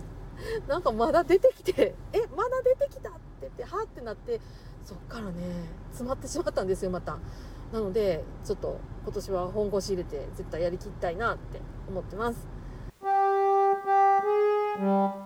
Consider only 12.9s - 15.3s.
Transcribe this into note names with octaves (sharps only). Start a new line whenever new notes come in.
G4
G4
G#4
G3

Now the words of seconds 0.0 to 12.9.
なんかまだ出てきてえまだ出てきたって言ってはってなってそっからね詰まってしまったんですよまた。なのでちょっと今年は本腰入れて絶対やりきりたいなって思ってます。